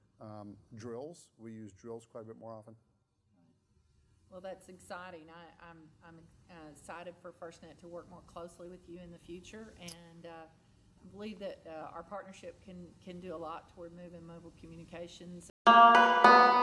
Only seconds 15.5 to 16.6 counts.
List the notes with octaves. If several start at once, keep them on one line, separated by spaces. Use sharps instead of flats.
A#3
B4
B3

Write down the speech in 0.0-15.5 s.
Um, drills, we use drills quite a bit more often. Well, that's exciting. I, I'm, I'm uh, excited for FirstNet to work more closely with you in the future, and uh, I believe that uh, our partnership can, can do a lot toward moving mobile communications